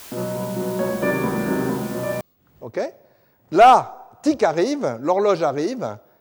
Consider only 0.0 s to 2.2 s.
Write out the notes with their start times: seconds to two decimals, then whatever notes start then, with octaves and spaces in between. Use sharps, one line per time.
0.12 B2
0.17 F#3
0.35 C2
0.56 B2 F#3
0.79 C#2 C#5
1.02 C3 D#3 F#3 D5
1.24 C#2
1.46 C3 D#3 F#3
1.69 C#2
1.91 B2 F#3
2.03 D5